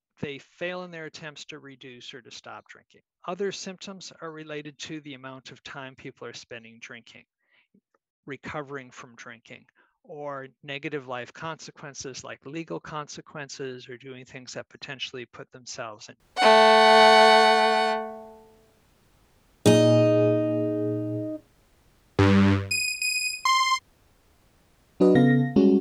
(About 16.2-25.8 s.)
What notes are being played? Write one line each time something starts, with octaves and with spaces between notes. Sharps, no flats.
A3 F#5
A#2 D#4 G#4 D#5
G2
D#7
D#7
C6
F#3 D4 F#4 B4 D#5
C#3 B3 A4 F5 A#6
G3 G#3 C#4 F#4